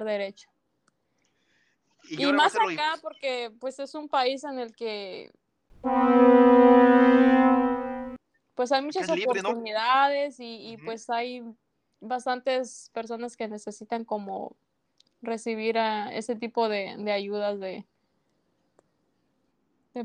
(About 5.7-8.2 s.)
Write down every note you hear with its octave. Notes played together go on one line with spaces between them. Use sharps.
B3 C4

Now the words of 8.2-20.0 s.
pues hay muchas oportunidades y, pues hay bastantes personas que necesitan como recibir a ese tipo de, de ayudas de, de